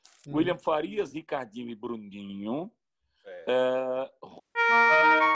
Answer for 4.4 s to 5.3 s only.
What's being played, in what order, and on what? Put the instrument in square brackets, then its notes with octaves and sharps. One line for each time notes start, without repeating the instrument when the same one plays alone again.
[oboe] A#4
[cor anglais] A#3
D#5
D#4
[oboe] C#6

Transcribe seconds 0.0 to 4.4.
hum. William Farias, Ricardinho e Bruninho, é. É,